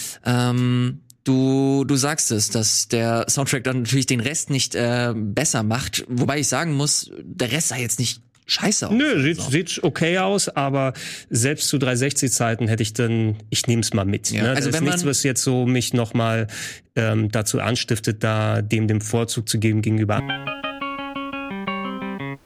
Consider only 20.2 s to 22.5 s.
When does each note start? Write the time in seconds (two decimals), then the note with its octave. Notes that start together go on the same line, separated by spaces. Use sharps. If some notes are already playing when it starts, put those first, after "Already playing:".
Already playing: C#3
20.29 C#4 G5
20.47 C#4 D#5
20.64 C#4 D#5
20.81 C#4 C#5
20.99 C#4
21.16 C#4
21.33 C#4
21.51 G3
21.67 G3 C#5
21.85 C4
22.02 G3
22.20 C#3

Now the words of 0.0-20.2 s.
ähm, du du sagst es, dass der Soundtrack dann natürlich den Rest nicht äh, besser macht. Wobei ich sagen muss, der Rest sah jetzt nicht scheiße aus. Nö, sieht, So. sieht okay aus, aber selbst zu 360-Zeiten hätte ich dann, ich nehme es mal mit. Ja, ne? also das ist nichts, was jetzt so mich nochmal ähm, dazu anstiftet, da dem den Vorzug zu geben gegenüber Mhm.